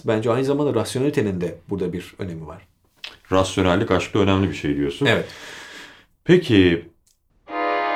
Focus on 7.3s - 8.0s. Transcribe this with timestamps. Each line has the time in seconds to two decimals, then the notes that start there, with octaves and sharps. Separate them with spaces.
7.51 D#4 F4 G#4 B4 D5